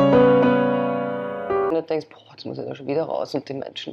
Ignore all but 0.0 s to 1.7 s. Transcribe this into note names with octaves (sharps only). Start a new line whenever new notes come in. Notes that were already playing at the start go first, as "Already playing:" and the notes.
Already playing: C#3 G3 C#4 C#5
B3 B4
B3 B4
G4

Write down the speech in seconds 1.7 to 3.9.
nicht denkt, boah, jetzt muss ich da schon wieder raus und die Menschen